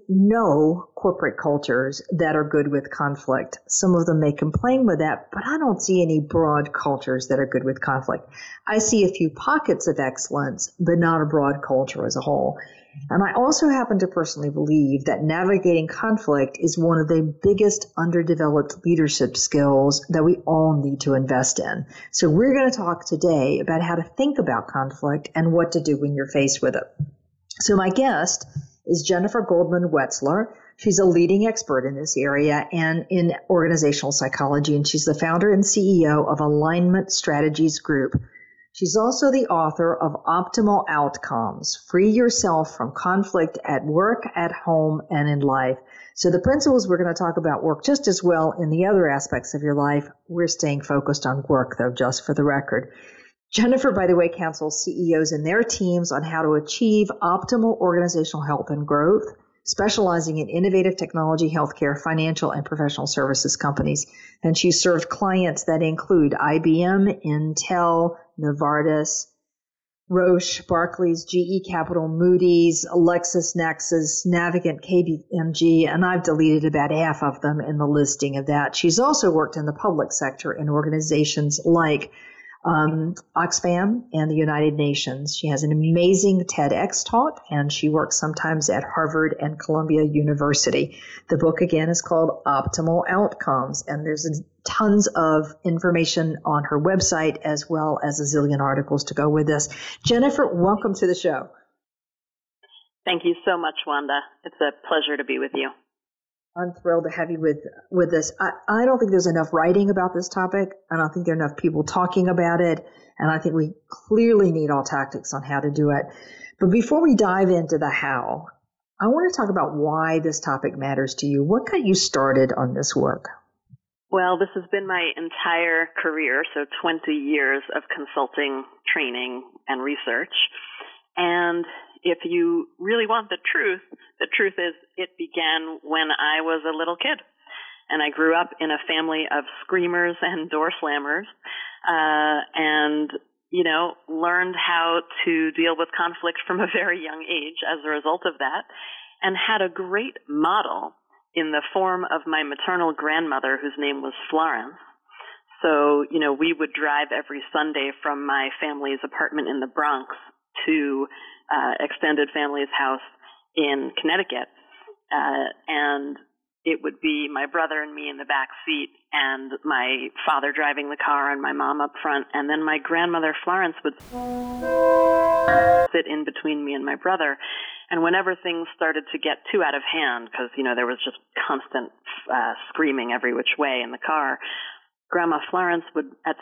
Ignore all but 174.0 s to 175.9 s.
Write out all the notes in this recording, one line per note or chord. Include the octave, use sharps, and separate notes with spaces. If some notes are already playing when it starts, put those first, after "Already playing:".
B3
E4 C5
F5 G#6 A#6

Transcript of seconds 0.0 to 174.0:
no corporate cultures that are good with conflict. Some of them may complain with that, but I don't see any broad cultures that are good with conflict. I see a few pockets of excellence, but not a broad culture as a whole. And I also happen to personally believe that navigating conflict is one of the biggest underdeveloped leadership skills that we all need to invest in. So we're going to talk today about how to think about conflict and what to do when you're faced with it. So my guest is Jennifer Goldman Wetzler. She's a leading expert in this area and in organizational psychology, and she's the founder and CEO of Alignment Strategies Group. She's also the author of Optimal Outcomes, Free Yourself from Conflict at Work, at Home, and in Life. So the principles we're going to talk about work just as well in the other aspects of your life. We're staying focused on work though, just for the record. Jennifer, by the way, counsels CEOs and their teams on how to achieve optimal organizational health and growth, specializing in innovative technology, healthcare, financial, and professional services companies. And she served clients that include IBM, Intel, Novartis, Roche, Barclays, GE Capital, Moody's, LexisNexis, Navigant, KPMG, and I've deleted about half of them in the listing of that. She's also worked in the public sector in organizations like um, Oxfam and the United Nations. She has an amazing TEDx talk, and she works sometimes at Harvard and Columbia University. The book again is called Optimal Outcomes, and there's tons of information on her website as well as a zillion articles to go with this. Jennifer, welcome to the show. Thank you so much, Wanda. It's a pleasure to be with you. I'm thrilled to have you with with this. I, I don't think there's enough writing about this topic. I don't think there are enough people talking about it, and I think we clearly need all tactics on how to do it. But before we dive into the how, I want to talk about why this topic matters to you. What got you started on this work? Well, this has been my entire career, so 20 years of consulting, training, and research. And if you really want the truth, the truth is it began when I was a little kid. And I grew up in a family of screamers and door slammers, uh, and, you know, learned how to deal with conflict from a very young age as a result of that, and had a great model in the form of my maternal grandmother whose name was Florence. So, you know, we would drive every Sunday from my family's apartment in the Bronx to uh, extended family's house in Connecticut, uh, and it would be my brother and me in the back seat, and my father driving the car, and my mom up front, and then my grandmother Florence would